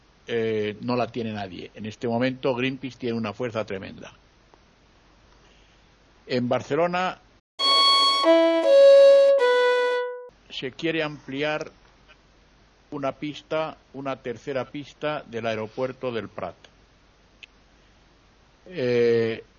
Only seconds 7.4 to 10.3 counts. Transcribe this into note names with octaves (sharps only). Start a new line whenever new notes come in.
C#6
E4
C#5
B4